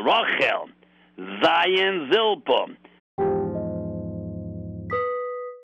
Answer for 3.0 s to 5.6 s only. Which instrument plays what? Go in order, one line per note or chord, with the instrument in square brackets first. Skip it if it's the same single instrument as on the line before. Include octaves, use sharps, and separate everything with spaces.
[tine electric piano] E2 G#2 F3 [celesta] G4 G5
[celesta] D#5
B4 D#6 B6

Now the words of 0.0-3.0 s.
Rachel, Zayin Zilpah,